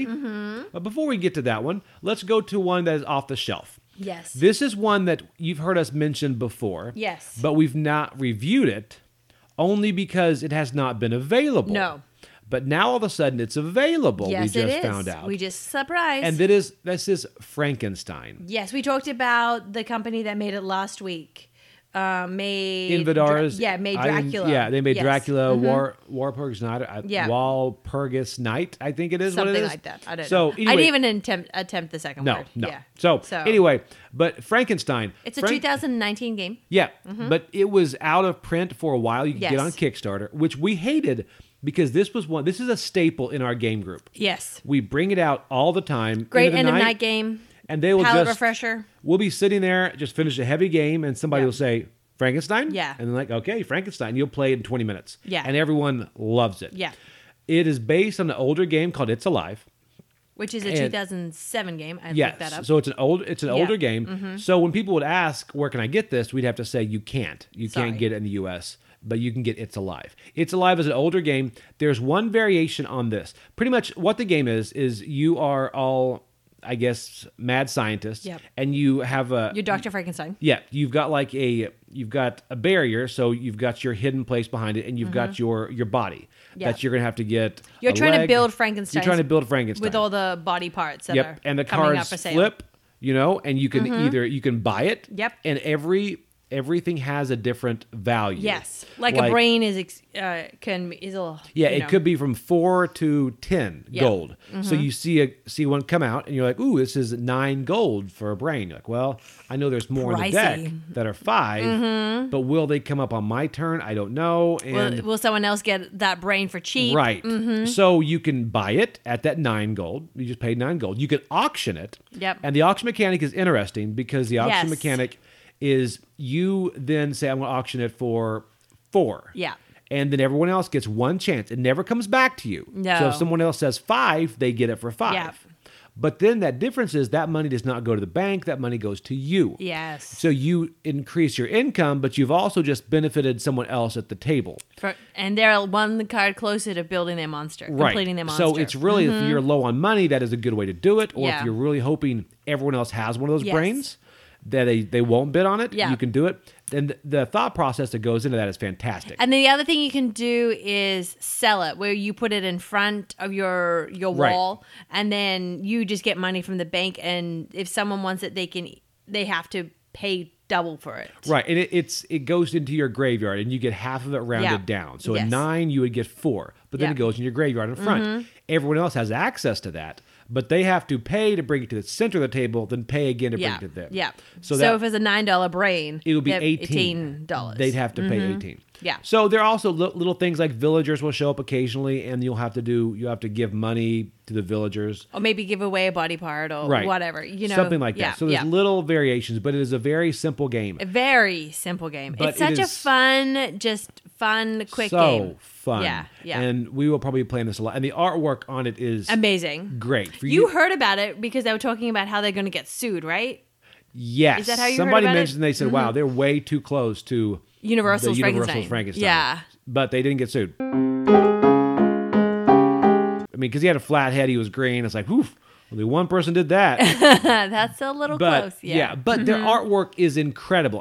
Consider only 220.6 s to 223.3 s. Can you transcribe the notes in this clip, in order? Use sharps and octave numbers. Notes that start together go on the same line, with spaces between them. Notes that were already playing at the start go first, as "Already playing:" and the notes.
Already playing: C4
C3
G#3 G#4
G4
G#4
C#3 G#4
G#3 F4
G#3
C#3 G4
G#3 G4